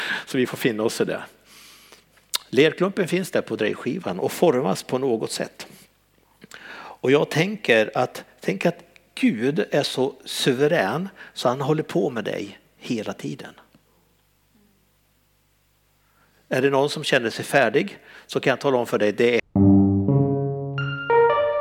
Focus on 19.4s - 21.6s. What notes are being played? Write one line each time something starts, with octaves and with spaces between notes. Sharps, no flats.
G2
C#3
F6
A#4
D5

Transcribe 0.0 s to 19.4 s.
så vi får finna oss i det. Lerklumpen finns där på drejskivan och formas på något sätt. Och jag tänker att, tänk att Gud är så suverän så han håller på med dig hela tiden. Är det någon som känner sig färdig så kan jag tala om för dig, det